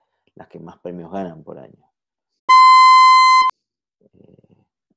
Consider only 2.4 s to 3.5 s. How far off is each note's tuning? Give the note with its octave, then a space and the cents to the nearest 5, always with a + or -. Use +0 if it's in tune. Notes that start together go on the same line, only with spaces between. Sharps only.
C6 -25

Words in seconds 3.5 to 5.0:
Eh,